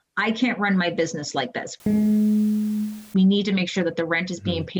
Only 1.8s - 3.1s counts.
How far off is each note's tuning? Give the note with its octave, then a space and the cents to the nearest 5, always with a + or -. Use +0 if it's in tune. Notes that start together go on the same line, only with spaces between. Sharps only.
G#3 +35